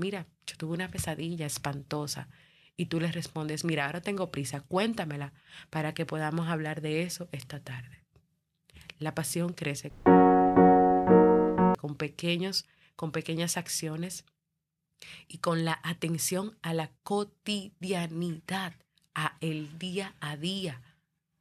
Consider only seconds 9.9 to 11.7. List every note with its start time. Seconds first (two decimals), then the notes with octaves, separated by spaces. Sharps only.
10.06 F#3 C#4 F#4 A#4
10.56 F#3 C#4 F#4 A#4
11.07 F#3 A#3 D#4 A#4
11.58 F#3 A#3